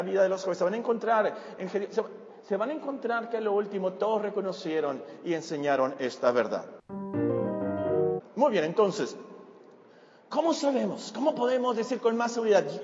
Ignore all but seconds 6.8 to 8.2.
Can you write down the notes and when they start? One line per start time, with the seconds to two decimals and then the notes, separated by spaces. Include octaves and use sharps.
6.89 G3
7.13 A#2 D4
7.29 C4
7.37 G3
7.45 D#4
7.61 G2 D#4
7.77 D#4
7.85 D#3 F#3
7.93 F#4